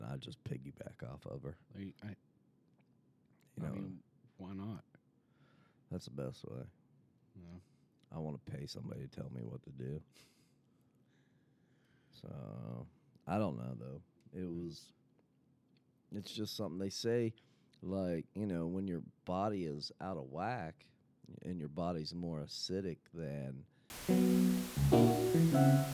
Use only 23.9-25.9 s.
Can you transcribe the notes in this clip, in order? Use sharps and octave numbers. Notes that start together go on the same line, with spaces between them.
F#3 B3
C#2
A#2 A#3 D4 E4 F#4
F#4
E3
C#3 C4 E5 F#5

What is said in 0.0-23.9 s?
I just piggyback off of her. like, i You I know, mean, why not? that's the best way. Know? I want to pay somebody to tell me what to do. So I don't know though. It mm-hmm. was. It's just something they say, like you know, when your body is out of whack and your body's more acidic than